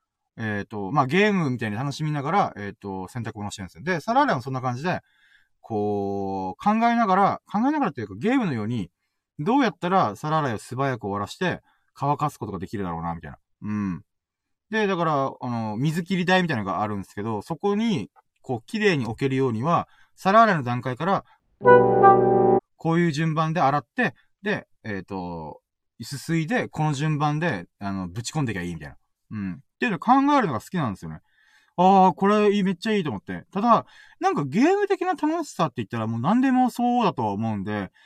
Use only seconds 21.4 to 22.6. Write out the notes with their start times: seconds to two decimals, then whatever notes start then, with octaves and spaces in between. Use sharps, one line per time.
21.63 B1 B2 G3 B4
22.00 G4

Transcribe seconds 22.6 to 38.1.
こういう順番で洗って、で、えっ、ー、と、すすいで、この順番で、あの、ぶち込んでいけばいいみたいな。うん。っていうの考えるのが好きなんですよね。ああ、これめっちゃいいと思って。ただ、なんかゲーム的な楽しさって言ったらもう何でもそうだとは思うんで、